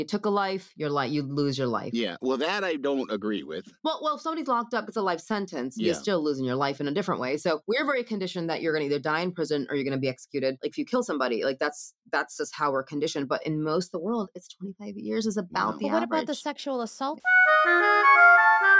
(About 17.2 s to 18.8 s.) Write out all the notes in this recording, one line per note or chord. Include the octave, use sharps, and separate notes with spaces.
F#5
D#5
F4
G#4
C#6
F5
A5
G4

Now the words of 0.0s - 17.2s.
took a life, you're like you lose your life. Yeah. Well, that I don't agree with. Well, well, if somebody's locked up, it's a life sentence. Yeah. You're still losing your life in a different way. So we're very conditioned that you're going to either die in prison or you're going to be executed. Like if you kill somebody, like that's that's just how we're conditioned. But in most of the world, it's 25 years is about yeah. the. But what about the sexual assault